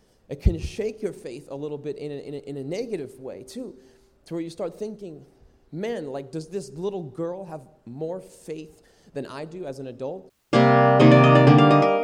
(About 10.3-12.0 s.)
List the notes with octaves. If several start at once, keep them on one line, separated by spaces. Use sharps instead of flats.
C3 G3 A#3 F5
C3 D#3 A#3 D#5
D5
D#5
D5
D3 G3 A#3
F5
D#5
A#4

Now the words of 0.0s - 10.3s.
it can shake your faith a little bit in a, in a, in a negative way, too, to where you start thinking, man, like, does this little girl have more faith than I do as an adult?